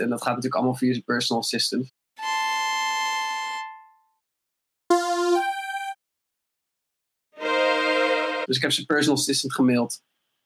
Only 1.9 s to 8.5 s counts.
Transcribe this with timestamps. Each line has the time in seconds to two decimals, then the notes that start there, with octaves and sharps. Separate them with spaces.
2.20 A5 C6
4.90 F4
5.35 G5
7.39 D#4 A#4 C5 D#5 F5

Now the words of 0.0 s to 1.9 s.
En dat gaat natuurlijk allemaal via zijn personal assistant.